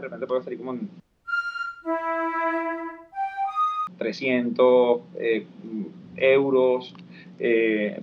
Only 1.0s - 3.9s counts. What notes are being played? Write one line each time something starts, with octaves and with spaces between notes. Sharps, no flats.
F6
E4
G5
D#6